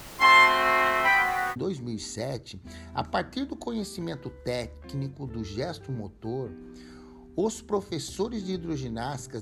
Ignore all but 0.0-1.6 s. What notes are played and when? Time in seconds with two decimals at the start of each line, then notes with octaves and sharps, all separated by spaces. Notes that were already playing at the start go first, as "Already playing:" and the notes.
0.19 A3 C4 F#4 A5 C6
1.04 B3 F#4 G5 B5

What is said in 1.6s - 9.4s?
2007, a partir do conhecimento técnico do gesto motor, os professores de hidroginástica